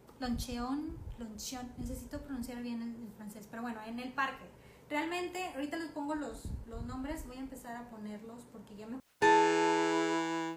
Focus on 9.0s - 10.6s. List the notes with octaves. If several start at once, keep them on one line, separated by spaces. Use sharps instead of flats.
E3 E4 G#4 A5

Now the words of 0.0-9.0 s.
Loncheon, Loncheon, necesito pronunciar bien el francés, pero bueno, en el parque Realmente, ahorita les pongo los, los nombres, voy a empezar a ponerlos porque ya me